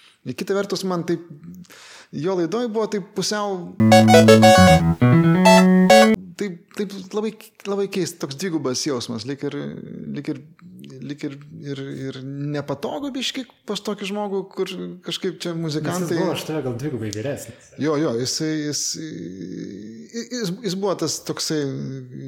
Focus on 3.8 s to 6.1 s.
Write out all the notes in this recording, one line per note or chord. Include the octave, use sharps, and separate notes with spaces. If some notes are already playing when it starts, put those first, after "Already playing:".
Already playing: A2
C#5 F#5
F#5
B4 E5
A4 C#5
C#5 F#5
F#2
E2
E2
B2
E3
E3
F#3
E5 A5
A3 C#5 F#5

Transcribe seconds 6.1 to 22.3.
taip, taip labai, labai keistas, toks dvigubas jausmas, lik ir, lik ir, lik ir, ir, ir nepatogu biški pas tokį žmogų, kur kažkaip čia muzikantai. Buvo aš tave gal dvigubai geresnis. Jo, jo, jis, jis, jis, jis buvo tas toksai,